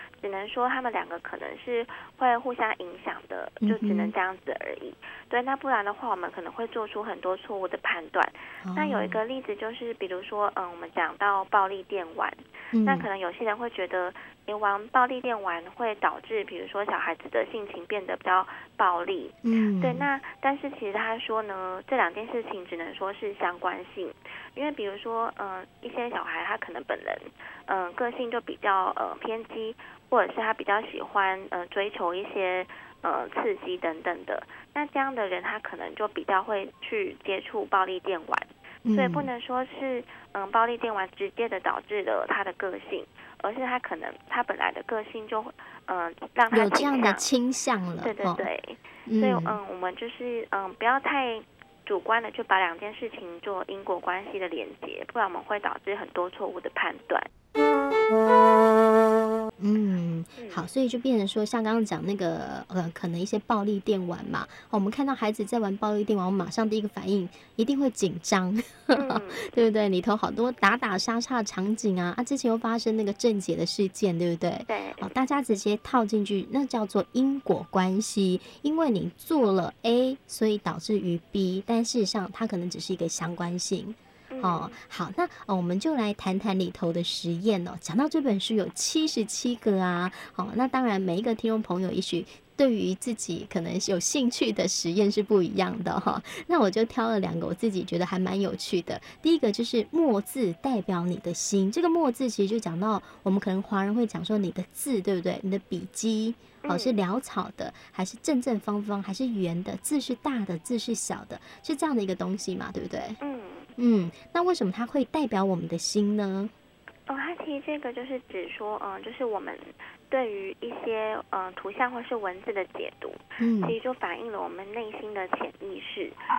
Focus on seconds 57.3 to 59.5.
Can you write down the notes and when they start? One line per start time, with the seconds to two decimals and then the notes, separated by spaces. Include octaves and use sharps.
57.55 D4 A4
57.73 C#4
57.91 A4
58.09 A3
58.27 B4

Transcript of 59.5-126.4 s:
嗯，好，所以就变成说，像刚刚讲那个呃，可能一些暴力电玩嘛，我们看到孩子在玩暴力电玩，我们马上第一个反应一定会紧张，嗯、对不对？里头好多打打杀杀的场景啊，啊，之前又发生那个郑解的事件，对不对？对。好，大家直接套进去，那叫做因果关系，因为你做了 A，所以导致于 B，但事实上它可能只是一个相关性。哦，好，那哦，我们就来谈谈里头的实验哦。讲到这本书有七十七个啊，哦，那当然每一个听众朋友也许对于自己可能有兴趣的实验是不一样的哈。那我就挑了两个我自己觉得还蛮有趣的。第一个就是“墨”字代表你的心，这个“墨”字其实就讲到我们可能华人会讲说你的字对不对？你的笔迹哦是潦草的，还是正正方方，还是圆的？字是大的，字是小的，是这样的一个东西嘛？对不对？嗯。嗯，那为什么它会代表我们的心呢？哦，它其实这个就是指说，嗯、呃，就是我们对于一些嗯、呃、图像或是文字的解读，嗯，其实就反映了我们内心的潜意识。